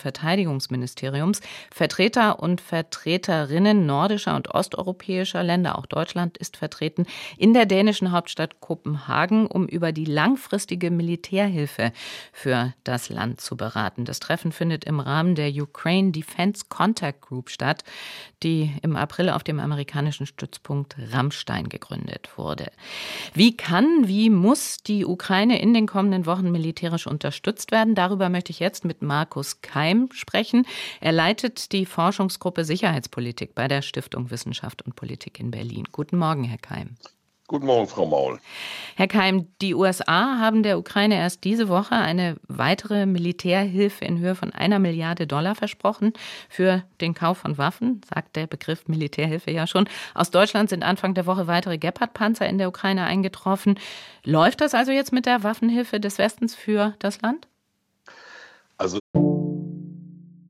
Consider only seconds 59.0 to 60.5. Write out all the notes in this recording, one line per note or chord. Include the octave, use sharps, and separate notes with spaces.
D3 F3